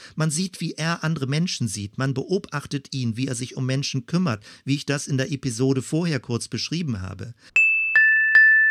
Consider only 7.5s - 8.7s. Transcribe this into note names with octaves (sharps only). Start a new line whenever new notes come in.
E7
A6
A6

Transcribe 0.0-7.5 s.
Man sieht, wie er andere Menschen sieht. Man beobachtet ihn, wie er sich um Menschen kümmert, wie ich das in der Episode vorher kurz beschrieben habe.